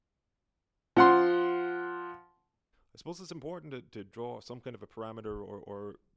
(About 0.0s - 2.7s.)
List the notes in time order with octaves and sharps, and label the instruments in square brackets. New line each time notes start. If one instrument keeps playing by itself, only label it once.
[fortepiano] F3 F#5 C6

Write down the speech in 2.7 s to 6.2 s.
I suppose it's important to, to draw some kind of a parameter or, or